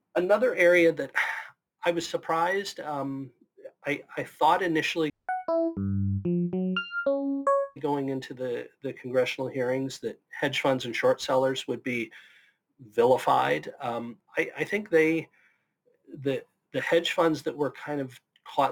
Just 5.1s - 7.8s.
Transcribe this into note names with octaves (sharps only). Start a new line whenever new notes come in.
F#5
E4
G2
F3
F#3
F6
C#4
C#5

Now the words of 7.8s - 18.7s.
going into the, the congressional hearings that hedge funds and short sellers would be vilified. Um, I, I think they, the, the hedge funds that were kind of caught